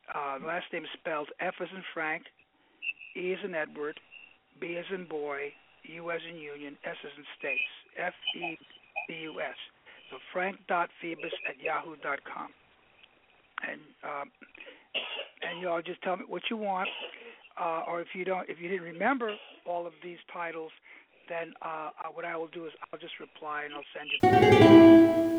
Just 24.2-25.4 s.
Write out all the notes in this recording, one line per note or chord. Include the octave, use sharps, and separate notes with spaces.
F#4
G4
G#4
G4
E4